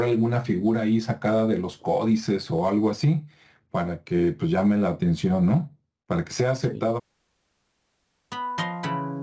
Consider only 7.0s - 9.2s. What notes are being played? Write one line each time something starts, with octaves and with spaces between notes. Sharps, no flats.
B3 B5
F3 D#5 F5 C6
C#3 E3 F#5 B5